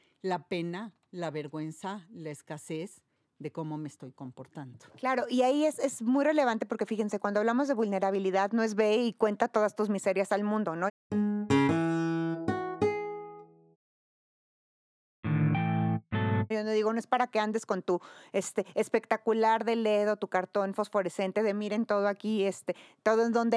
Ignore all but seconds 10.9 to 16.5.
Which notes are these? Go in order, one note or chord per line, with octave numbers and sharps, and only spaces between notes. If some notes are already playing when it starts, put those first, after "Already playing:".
G#3
C#3
E3
F#4
G#4
A2 D3 D#3
A2 E3 A3 G5
G#2 B2 F#3 A3 A4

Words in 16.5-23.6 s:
Yo no digo, no es para que andes con tu este, espectacular de LED tu cartón fosforescente de miren todo aquí, este, todo en donde